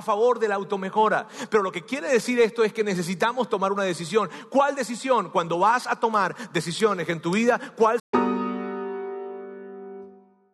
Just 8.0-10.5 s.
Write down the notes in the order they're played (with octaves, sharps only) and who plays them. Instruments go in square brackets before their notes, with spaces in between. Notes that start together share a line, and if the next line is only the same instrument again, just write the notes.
[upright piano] G3 B3 F#4 A4 A#5 D#6